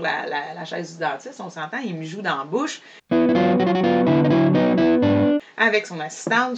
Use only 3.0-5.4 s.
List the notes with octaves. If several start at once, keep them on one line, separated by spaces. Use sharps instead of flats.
B3 E4
E4
F#3 F4
F#3 F#4
F4
F#4
B3 F4
D3 E4
D#4
F#3 E4
B3 D#4
B3 E4
G#2 D4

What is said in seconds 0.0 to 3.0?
la, chaise du dentiste, on s'entend, il me joue dans la bouche